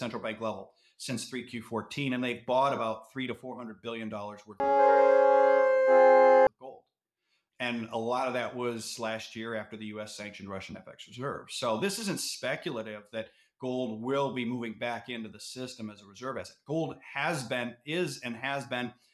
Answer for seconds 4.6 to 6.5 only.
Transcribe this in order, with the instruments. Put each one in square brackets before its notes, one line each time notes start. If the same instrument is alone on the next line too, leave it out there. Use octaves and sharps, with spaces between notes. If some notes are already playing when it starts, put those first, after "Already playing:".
Already playing: [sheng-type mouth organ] C#4 G#4
C5
A#4
C5
C4 F4 G#4